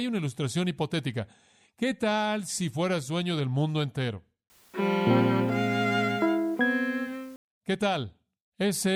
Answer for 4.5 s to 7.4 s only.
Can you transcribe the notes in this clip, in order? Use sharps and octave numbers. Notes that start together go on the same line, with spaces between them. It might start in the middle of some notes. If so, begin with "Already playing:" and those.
F3 G3
A#2 C4
G#3 F5
E4
B3 C4 G#6